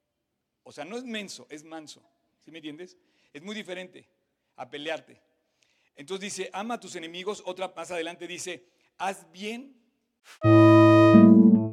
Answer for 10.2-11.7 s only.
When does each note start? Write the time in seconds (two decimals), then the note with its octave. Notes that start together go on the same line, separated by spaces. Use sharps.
10.44 A2 E4 D#5
11.14 G3 A3 A#3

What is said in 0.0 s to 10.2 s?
o sea, no es menso, es manso. ¿Sí me entiendes? Es muy diferente a pelearte. Entonces dice, ama a tus enemigos. Otra más adelante dice, haz bien